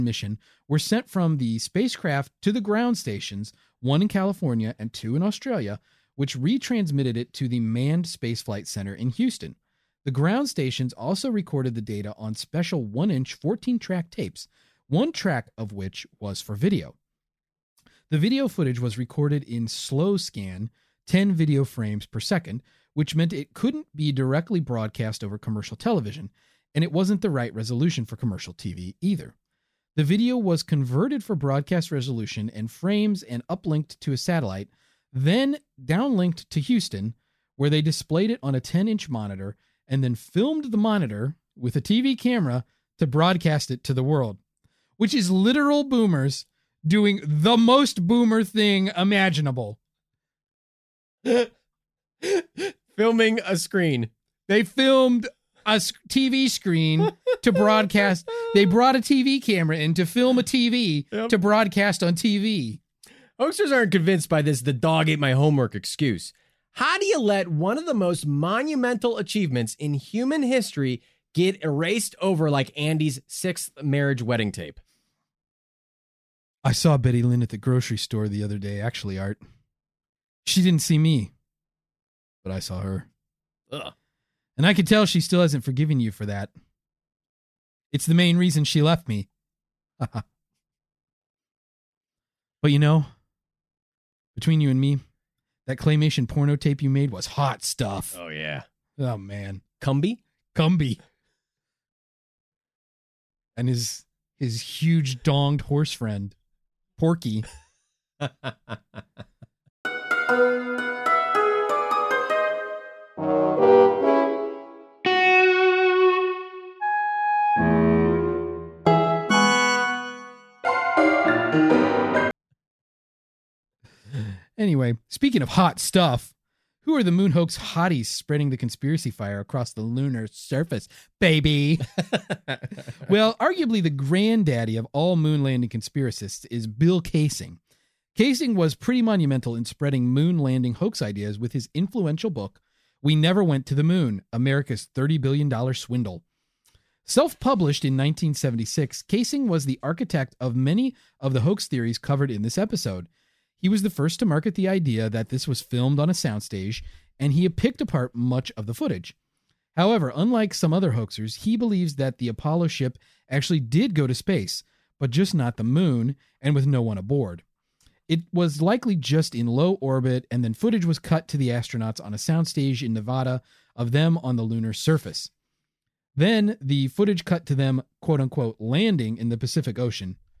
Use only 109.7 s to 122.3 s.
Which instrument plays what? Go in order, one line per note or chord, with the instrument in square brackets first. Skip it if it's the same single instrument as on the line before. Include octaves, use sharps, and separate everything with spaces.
[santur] F#5
F5
B3
F#5
E5
G#4
D5
D#6
C5
D#5
[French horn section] F#2 D#3 F#3
G2 A#2 A#3 G4 B4
C#4 E4 G#4
[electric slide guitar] F#4
[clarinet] G#5
[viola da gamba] E2 [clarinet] A3
[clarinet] F4
[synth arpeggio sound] E3 [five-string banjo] G#4 [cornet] E5
[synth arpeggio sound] G#3 G#5 [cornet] B3 [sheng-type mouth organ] C#6 F#6
[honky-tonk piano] B4 F5 F#5 A5 C6
D#4 E4 G4 C#5 D5 F5
A#1 E4 F4 F6 A6
D#3 D#4
G#1 F#2 B3 G4 A#4
G1 D#5 B5 G6 C7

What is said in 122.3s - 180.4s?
Anyway, speaking of hot stuff, Who are the moon hoax hotties spreading the conspiracy fire across the lunar surface, baby? well, arguably the granddaddy of all moon landing conspiracists is Bill Kaysing. Kaysing was pretty monumental in spreading moon landing hoax ideas with his influential book, We Never Went to the Moon America's $30 Billion Swindle. Self published in 1976, Kaysing was the architect of many of the hoax theories covered in this episode. He was the first to market the idea that this was filmed on a soundstage, and he picked apart much of the footage. However, unlike some other hoaxers, he believes that the Apollo ship actually did go to space, but just not the moon, and with no one aboard. It was likely just in low orbit, and then footage was cut to the astronauts on a soundstage in Nevada of them on the lunar surface. Then the footage cut to them, quote unquote, landing in the Pacific Ocean.